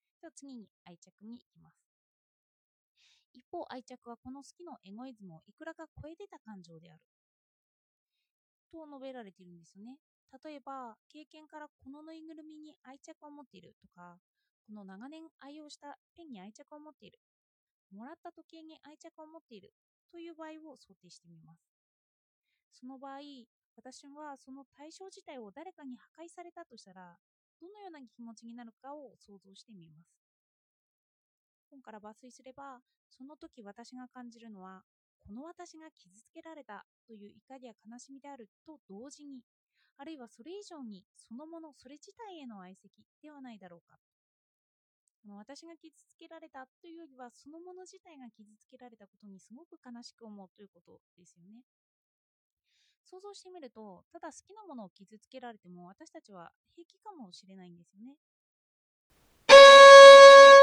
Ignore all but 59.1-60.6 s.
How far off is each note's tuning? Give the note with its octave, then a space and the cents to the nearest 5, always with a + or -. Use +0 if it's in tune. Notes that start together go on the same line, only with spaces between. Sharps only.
C#5 -5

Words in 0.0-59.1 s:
では次に愛着に行きます。一方、愛着はこの好きのエゴイズムをいくらか超えてた感情である。と述べられているんですよね。例えば、経験からこのぬいぐるみに愛着を持っているとか、この長年愛用したペンに愛着を持っている。もらった時計に愛着を持っているという場合を想定してみます。その場合、私はその対象自体を誰かに破壊されたとしたら、どのような気持ちになるかを想像してみます。本から抜粋すれば、その時私が感じるのは、この私が傷つけられたという怒りや悲しみであると同時に、あるいはそれ以上にそのもの、それ自体への愛惜ではないだろうか。あの私が傷つけられたというよりは、そのもの自体が傷つけられたことにすごく悲しく思うということですよね。想像してみると、ただ好きなものを傷つけられても私たちは平気かもしれないんですよね。